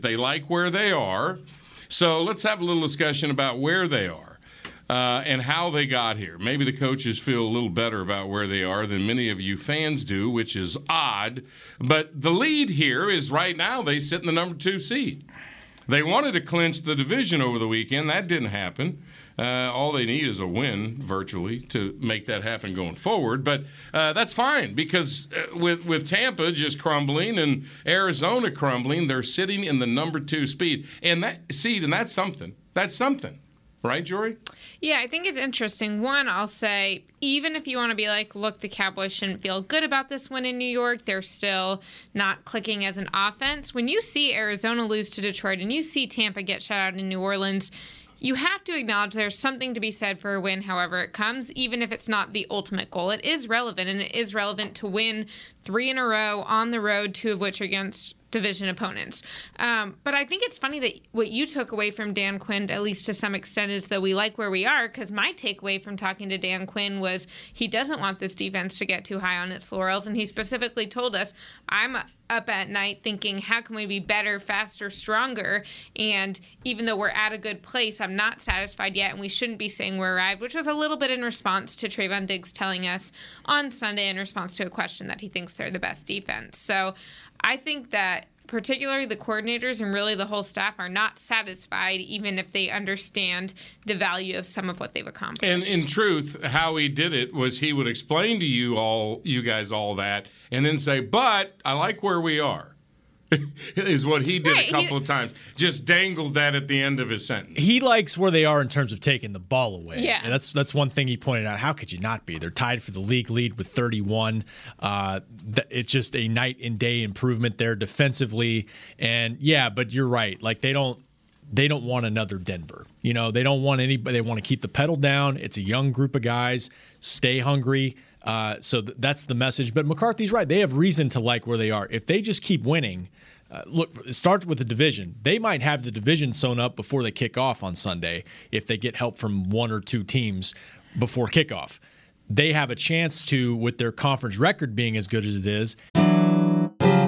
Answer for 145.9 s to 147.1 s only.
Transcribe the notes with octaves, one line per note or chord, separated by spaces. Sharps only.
E3 F#3 D4
C#3 F3 F#3 G4